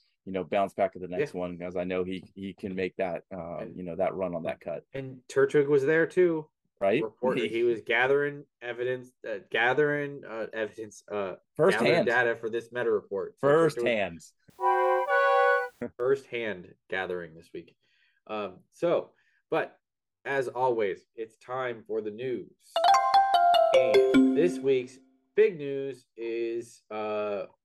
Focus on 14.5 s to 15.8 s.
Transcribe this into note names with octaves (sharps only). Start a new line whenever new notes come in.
F#4 C5 G5 B5
B4 C#5 G5 F#6